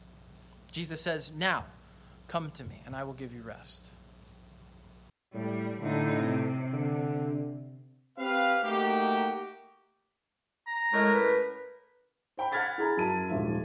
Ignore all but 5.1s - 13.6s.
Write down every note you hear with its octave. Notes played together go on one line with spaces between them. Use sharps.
A2 G3
A2 D3 D#4
C3
D3
C4 G4 B4 F5
A3 A#3 D#4 F#4 G4
A#5
A2 G#3 C#4 A#4
B4
C5 G5 B5
F#5 B5 F6 G#6 A6 B6
E4 G#4 A#5 B5
F#2 A5 D#7
D#1 G#2 F3 E5